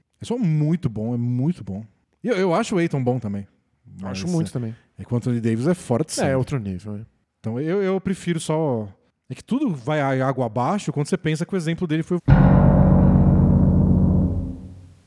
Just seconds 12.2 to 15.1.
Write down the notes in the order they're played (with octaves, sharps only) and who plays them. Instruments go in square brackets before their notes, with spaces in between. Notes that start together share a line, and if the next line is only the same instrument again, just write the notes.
[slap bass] F#1 D#2 C3